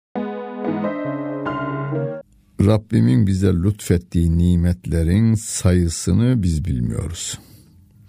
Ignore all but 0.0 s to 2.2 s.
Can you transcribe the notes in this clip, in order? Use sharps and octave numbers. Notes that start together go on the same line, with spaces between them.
G#3 B3
G#2 E3 B3
D4 C5 D#5 E5
C#3
C2 C6 F6
D#3 A#3 C#5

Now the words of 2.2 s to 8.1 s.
Rabbimin bize lütfettiği nimetlerin sayısını biz bilmiyoruz.